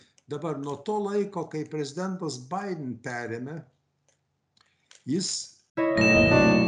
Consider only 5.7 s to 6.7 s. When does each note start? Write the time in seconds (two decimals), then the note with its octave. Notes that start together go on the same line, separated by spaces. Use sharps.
5.77 E4 C#5 D#5
5.97 B1 G#2 A3 A#6 E7
6.14 G1 D#2 A#3 D#5
6.31 C3 A3 C4 D4 F#4